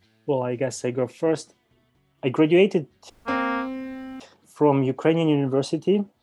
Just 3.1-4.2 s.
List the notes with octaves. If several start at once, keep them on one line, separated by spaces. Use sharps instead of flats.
A#3 C4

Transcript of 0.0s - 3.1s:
Well, I guess I go first. I graduated